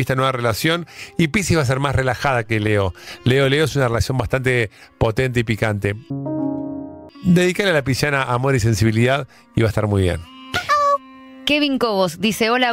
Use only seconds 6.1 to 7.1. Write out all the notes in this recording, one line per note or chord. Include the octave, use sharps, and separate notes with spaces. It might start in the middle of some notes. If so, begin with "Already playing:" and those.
Already playing: C#3
D#4
C#4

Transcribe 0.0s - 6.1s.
esta nueva relación y Pisces va a ser más relajada que Leo. Leo, Leo es una relación bastante potente y picante.